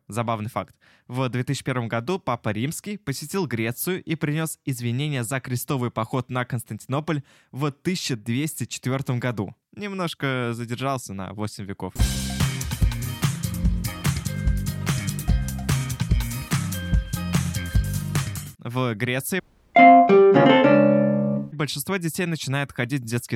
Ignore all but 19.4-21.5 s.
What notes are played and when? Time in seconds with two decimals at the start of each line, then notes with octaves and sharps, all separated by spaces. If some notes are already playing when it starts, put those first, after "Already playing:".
19.76 C4 F5
20.09 G3
20.34 D#2 C#3 C#4 F4
20.46 C4 A4
20.64 C#2 C#4 D4